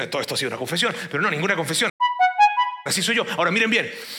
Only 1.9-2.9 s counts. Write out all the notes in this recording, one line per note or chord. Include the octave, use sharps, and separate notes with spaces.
B5
F#5
G#5
B5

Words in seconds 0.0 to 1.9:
Todo esto ha sido una confesión. Pero no, ninguna confesión.